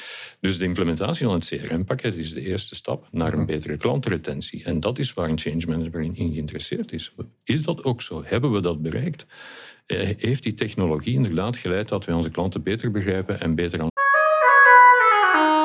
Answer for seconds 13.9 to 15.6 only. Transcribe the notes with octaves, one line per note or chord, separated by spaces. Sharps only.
C#5
D#5
D#5
B4
C#5
B4
B4
A4
G#4
F#4
D#4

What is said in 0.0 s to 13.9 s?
Dus de implementatie van het CRM-pakket is de eerste stap naar een betere klantenretentie. En dat is waar een change manager in, in geïnteresseerd is. Is dat ook zo? Hebben we dat bereikt? Eh, Heeft die technologie inderdaad geleid dat wij onze klanten beter begrijpen en beter aan